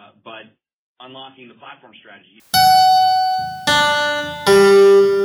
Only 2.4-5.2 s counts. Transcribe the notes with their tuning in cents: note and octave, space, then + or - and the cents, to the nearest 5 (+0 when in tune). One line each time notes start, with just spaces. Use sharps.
F#5 +20
D4 +5
G3 +15